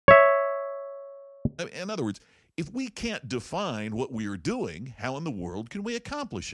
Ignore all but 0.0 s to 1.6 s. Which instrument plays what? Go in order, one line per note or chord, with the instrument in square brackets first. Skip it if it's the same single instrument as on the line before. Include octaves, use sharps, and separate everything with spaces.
[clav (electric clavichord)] C#5 E5